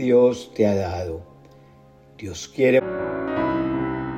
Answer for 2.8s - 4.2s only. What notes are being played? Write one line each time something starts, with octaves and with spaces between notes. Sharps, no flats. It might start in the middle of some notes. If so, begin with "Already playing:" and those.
Already playing: A1 A2 F#3 C#4 D4
A1
D#4
C2 E4
C3